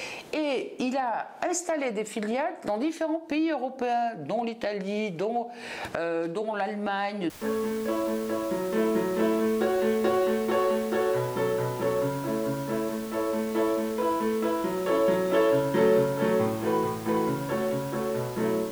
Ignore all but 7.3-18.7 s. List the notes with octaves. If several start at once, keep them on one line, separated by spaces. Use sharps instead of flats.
A3 C#4 A4 C#5
A3
E4 C#5
A3
E4 C#5
F#3
A3 E4
F#3
A3 E4
A3
F#4 C#5
A3
F#4 C#5
A3
F#4 A4 C#5
A3
F#4 A4 C#5
B2
F#3 C#4 A4 C#5
B2
F#3 C#4 A4 C#5
C#3
A3 C#4 E4
C#3
A3 C#4 E4
A3
E4 A4 C#5
A3
E4 A4 C#5
A3
E4 B4
A3
E4 B4
F#3
C#4 E4 A4 C#5
F#3
C#4 E4 A4 C#5
C#3
F#3 A3 C#4 A4
C#3
F#3 A3 C#4 A4
A2
E3 A3 F#4 B4
A2
E3 A3 F#4 B4
C#3
A3 F#4 A4 C#5
C#3
A3 F#4 A4 C#5
B2
F#3 A3 C#4 E4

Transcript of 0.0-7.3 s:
et il a installé des filiales dans différents pays européens, dont l'Italie, dont, euh, dont l'Allemagne,